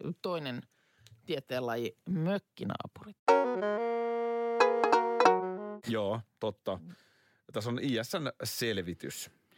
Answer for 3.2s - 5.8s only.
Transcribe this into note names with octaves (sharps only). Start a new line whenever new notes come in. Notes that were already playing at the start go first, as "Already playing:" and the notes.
C#4 F#4 A#4
B3
F#3
G#3
A#3
G#4 B4
G#4
F#4 A#4
B4
F#3 F#4 A#4
F#3
G#3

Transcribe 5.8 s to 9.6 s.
Joo, totta. Tässä on ISN selvitys.